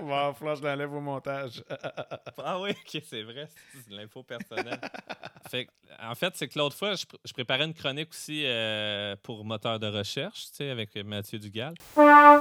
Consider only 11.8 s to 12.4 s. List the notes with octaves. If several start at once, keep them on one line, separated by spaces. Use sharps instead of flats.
D4